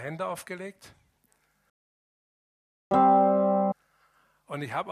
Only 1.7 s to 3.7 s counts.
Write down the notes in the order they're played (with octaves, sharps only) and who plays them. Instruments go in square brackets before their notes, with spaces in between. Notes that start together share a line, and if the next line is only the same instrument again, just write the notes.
[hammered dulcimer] G3 C4